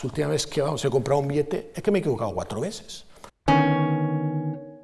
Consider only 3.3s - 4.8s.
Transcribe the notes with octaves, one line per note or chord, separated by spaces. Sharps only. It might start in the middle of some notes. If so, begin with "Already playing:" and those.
D3 D#3 B3 C#4